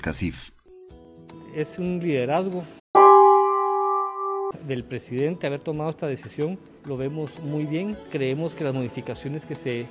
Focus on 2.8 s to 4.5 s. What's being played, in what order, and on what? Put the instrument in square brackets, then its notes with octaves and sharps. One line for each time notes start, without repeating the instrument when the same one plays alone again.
[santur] G4 G#5 B5 C6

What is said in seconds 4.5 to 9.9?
del presidente haber tomado esta decisión. Lo vemos muy bien. Creemos que las modificaciones que se,